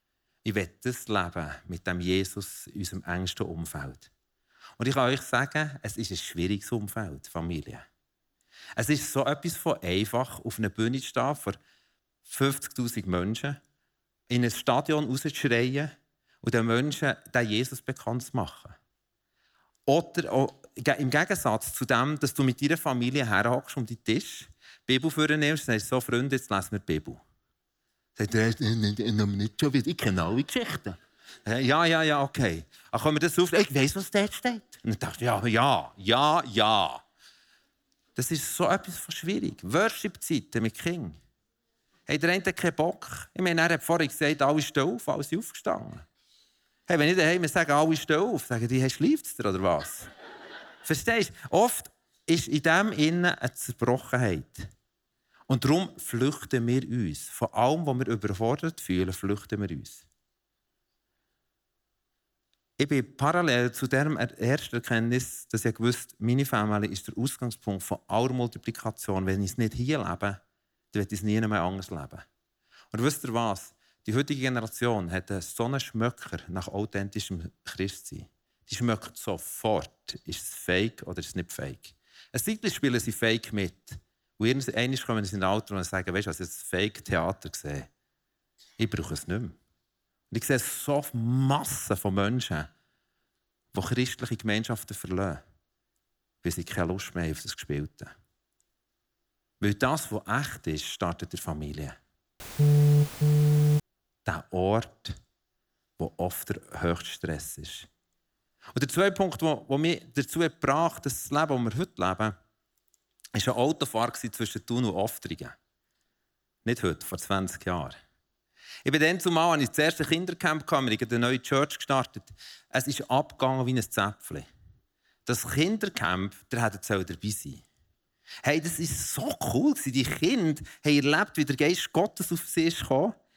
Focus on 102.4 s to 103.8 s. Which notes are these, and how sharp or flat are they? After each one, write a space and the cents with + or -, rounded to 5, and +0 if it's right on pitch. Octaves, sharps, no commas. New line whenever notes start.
D3 -5
D3 +20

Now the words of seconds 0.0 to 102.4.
Ich will das Leben mit dem Jesus in unserem engsten Umfeld. Und ich kann euch sagen, es ist ein schwieriges Umfeld, Familie. Es ist so etwas von einfach, auf einer Bühne zu stehen vor 50.000 Menschen, in ein Stadion rauszuschreien und den Menschen den Jesus bekannt zu machen. Oder im Gegensatz zu dem, dass du mit deiner Familie herhockst um den Tisch, Bibel vornimmst und sagst, so Freunde, jetzt lesen wir die Bibel. Sagt er, nicht schon wieder, ich kenne alle Geschichten. Ja, ja, ja, okay. Ach, können wir das auf? Ich weiß, was dort steht. Und ich dachte, ja, ja, ja, ja. Das ist so etwas von schwierig. Worship-Zeiten mit King. Hey, der eine hat keinen Bock. Ich meine, er hat vorhin gesagt, alle stehen auf, alle sind aufgestanden. Hey, wenn ich daheim sage, alle stehen auf, sagen die, hey, schläft oder was? Verstehst du? Oft ist in dem innen eine Zerbrochenheit. Und darum flüchten wir uns. Von allem, was wir überfordert fühlen, flüchten wir uns. Ich bin parallel zu der ersten Erkenntnis, dass ich gewusst meine Familie ist der Ausgangspunkt von aller Multiplikation. Wenn ich es nicht hier lebe, dann werde ich es nie mehr anders leben. Und wisst ihr was? Die heutige Generation hat so einen Schmöcker nach authentischem Christsein. Die schmeckt sofort, ist es fake oder ist es nicht fake. Ein Zeitlich spielen sie fake mit. Und irgendwann kommen in den Alter und sagen, weißt du, was jetzt Fake-Theater gesehen. Ich brauche es nicht mehr. Und ich sehe so Massen von Menschen, die christliche Gemeinschaften verlassen, weil sie keine Lust mehr haben auf das Gespielte. Weil das, was echt ist, startet in der Familie.